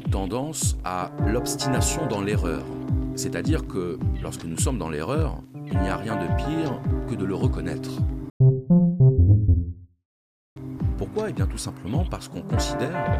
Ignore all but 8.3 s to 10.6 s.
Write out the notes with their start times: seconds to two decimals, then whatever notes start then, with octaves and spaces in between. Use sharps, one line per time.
8.40 C3
8.70 F3
9.00 C3
9.18 F2
9.28 G#2
9.48 F2